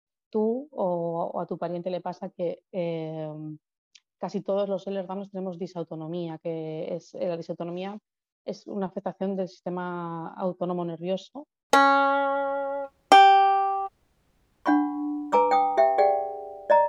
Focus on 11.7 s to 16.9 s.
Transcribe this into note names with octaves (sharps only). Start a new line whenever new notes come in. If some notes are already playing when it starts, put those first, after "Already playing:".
C#4
G4
D4 F#5 B5 C#6
B4 G#5 A#5 D6 E6
G5 D#6
G4 E5 G5
G4 G#4 D5 F#5 G5
D5 D#5 A#5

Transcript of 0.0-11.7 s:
tú o, a tu pariente le pasa que eh, casi todos los seres tenemos disautonomía, que es la disautonomía es una afectación del sistema autónomo nervioso